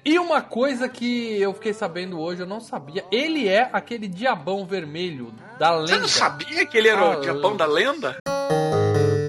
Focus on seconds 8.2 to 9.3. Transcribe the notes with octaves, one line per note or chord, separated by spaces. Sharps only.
C#4
D#3
G#2
D3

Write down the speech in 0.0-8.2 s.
E uma coisa que eu fiquei sabendo hoje, eu não sabia, ele é aquele diabão vermelho da lenda. Você não sabia que ele era Ah, o diabão da lenda?